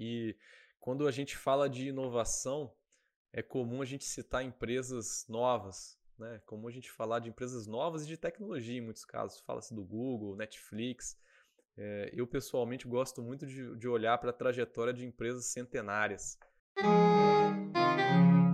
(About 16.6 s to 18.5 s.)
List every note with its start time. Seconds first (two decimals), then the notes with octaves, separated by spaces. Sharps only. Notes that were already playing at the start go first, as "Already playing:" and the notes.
16.77 G4
16.82 F3 G#3 G#4
17.13 D#3 G3
17.75 C3 D#3 F4
17.98 G4
18.05 C#3 F3